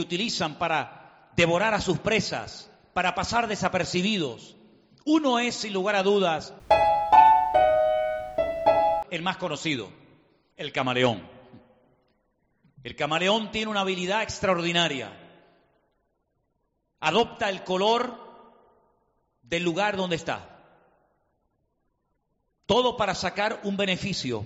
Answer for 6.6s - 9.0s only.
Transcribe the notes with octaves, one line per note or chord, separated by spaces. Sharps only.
E5 G#5
F#5 A5
D#5 F#5
E5
E5 G#5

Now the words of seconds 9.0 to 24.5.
el más conocido, el camaleón. El camaleón tiene una habilidad extraordinaria. Adopta el color del lugar donde está. Todo para sacar un beneficio,